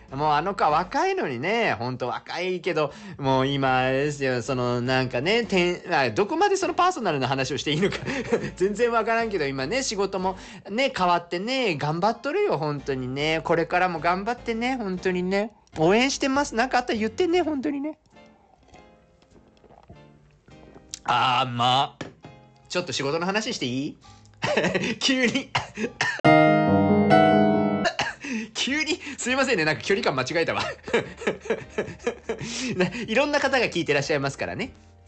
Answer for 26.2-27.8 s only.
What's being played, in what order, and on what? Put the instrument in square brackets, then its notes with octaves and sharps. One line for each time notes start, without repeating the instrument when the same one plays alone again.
[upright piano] D#3 [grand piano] D#5 F5
[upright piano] G#3
G2
G#3
[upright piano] D#3 [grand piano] E5 F#5
[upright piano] G#3
G#3